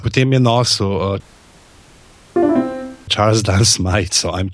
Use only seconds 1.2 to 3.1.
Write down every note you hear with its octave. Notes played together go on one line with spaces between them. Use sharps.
F4
D4
E4
C4